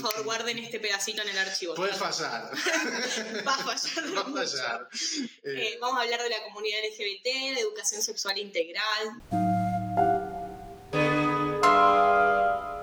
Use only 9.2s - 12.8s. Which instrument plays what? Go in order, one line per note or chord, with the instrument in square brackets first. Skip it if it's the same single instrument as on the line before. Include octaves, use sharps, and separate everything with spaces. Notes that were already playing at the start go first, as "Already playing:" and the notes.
[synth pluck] A2 F#3 D#4 [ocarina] F5
[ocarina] G4 [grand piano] F5 F#5
[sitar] D3 B3 [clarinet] G#4
[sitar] G2 [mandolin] E5 C6 [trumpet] F5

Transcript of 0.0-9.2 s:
favor, guarden este pedacito en el archivo. Puede fallar. Va a fallar. Va a fallar. Eh, Eh, vamos a hablar de la comunidad LGBT, de educación sexual integral,